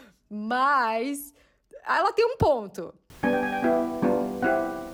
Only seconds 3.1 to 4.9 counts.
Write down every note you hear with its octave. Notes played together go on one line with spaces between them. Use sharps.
G3 B3 D4 G#5
G5
G#5
G5
B3 E4 G4
G3 B3 D4 F4
C4 E4 G4 F#5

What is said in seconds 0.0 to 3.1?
Mas ela tem um ponto.